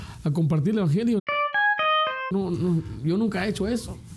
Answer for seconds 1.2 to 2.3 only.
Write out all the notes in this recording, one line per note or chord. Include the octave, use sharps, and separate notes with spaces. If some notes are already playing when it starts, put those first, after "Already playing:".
D5
G#5
D#5
C5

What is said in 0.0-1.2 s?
a, a compartir el evangelio.